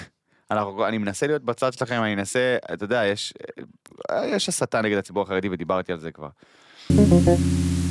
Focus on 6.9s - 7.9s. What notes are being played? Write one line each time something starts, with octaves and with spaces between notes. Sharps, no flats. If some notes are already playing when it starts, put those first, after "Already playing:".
Already playing: F2 C#3
G#3
F3
F3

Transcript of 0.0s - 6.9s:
אנחנו, אני מנסה להיות בצד שלכם, אני אנסה, אתה יודע, יש, אה, יש הסתה נגד הציבור החרדי ודיברתי על זה כבר.